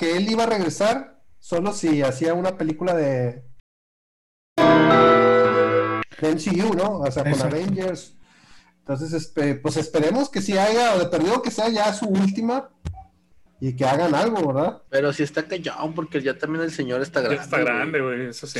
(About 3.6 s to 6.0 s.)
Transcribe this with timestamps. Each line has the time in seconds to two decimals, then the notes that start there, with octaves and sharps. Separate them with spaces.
4.58 C3 E3 A#3 D#4 E4
4.90 A#2 G4 B4 E6 B6
5.45 A2